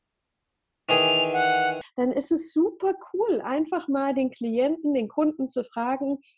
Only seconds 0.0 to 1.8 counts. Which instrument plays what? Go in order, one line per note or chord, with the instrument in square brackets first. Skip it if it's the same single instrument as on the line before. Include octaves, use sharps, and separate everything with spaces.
[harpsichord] D#3 E3 G#4 [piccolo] F7
[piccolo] F#5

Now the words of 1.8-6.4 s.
Dann ist es super cool, einfach mal den Klienten, den Kunden zu fragen,